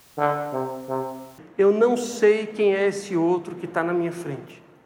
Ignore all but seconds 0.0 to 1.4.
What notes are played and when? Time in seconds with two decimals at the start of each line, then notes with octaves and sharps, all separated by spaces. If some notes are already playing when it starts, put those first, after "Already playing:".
0.18 D3
0.53 C3
0.89 C3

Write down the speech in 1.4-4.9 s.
Eu não sei quem é esse outro que está na minha frente.